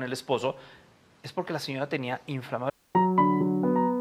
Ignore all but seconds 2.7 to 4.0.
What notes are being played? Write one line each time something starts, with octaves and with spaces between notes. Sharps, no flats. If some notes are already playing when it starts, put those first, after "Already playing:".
F#3 A#5
D3 B5
F#3
B3
A#5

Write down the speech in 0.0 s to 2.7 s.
el esposo, es porque la señora tenía inflamado